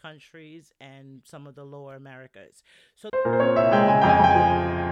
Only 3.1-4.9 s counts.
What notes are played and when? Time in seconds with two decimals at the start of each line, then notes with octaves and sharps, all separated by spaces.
3.13 C5
3.25 A#2 A#4
3.33 C5
3.40 C4 C#5
3.56 C2 E5
3.72 G#3 G5
3.87 C#3 G#5
4.01 F2 G5
4.09 G#5
4.20 F2 G5
4.31 F3 G#5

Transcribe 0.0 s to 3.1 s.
countries and some of the lower Americas. So